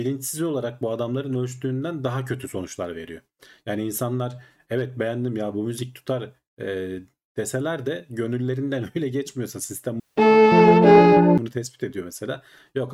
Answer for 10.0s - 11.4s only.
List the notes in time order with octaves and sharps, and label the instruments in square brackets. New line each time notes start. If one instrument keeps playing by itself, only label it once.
[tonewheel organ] A3 [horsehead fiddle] A4
[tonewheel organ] F3
[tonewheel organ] D4 [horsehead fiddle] G#4
[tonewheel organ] F3